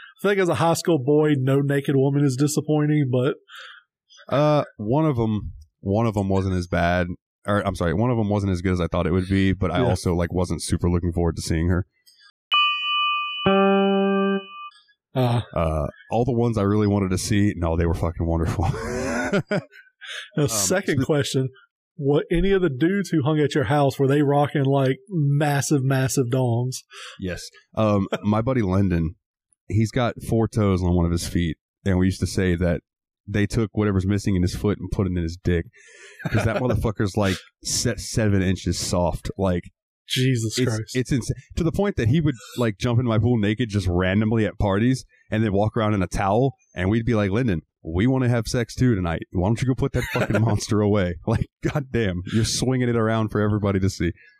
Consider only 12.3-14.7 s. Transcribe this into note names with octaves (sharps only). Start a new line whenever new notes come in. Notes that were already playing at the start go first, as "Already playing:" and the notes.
D6 D#7 F#7
G3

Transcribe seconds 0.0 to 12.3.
I think as a high school boy, no naked woman is disappointing, but Uh, one of them one of them wasn't as bad, or I'm sorry, one of them wasn't as good as I thought it would be, but I Yeah. also like wasn't super looking forward to seeing her.